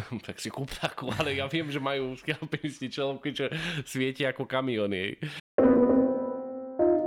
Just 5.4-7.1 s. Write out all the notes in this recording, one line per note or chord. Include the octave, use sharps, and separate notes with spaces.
C4
B3
B3
C4
D#4 F4